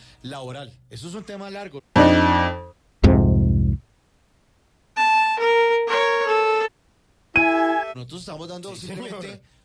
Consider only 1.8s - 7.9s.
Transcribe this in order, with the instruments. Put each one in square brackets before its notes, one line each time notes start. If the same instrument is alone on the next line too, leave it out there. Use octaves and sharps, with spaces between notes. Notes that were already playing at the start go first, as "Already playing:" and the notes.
[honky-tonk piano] F2 D4 D#4
[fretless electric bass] C2 F2 G#2 C3
[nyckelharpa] A5
A#4
A#4 C#5
A4
[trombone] E4 [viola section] G4 A4 E5 [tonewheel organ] G#5 [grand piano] D#7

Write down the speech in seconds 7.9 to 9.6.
Nosotros estamos dando Sí, simplemente señor.